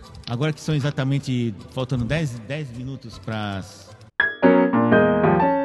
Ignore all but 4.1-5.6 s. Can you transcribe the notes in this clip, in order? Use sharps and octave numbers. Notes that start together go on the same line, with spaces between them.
G#6
F#3 B3 C#4 A#4 C#5
A#2 D4
E2 G#3 A#3 D#5 G6
D#2 F3 G3
C#4 A5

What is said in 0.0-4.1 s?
Agora que são exatamente faltando 10, 10 minutos para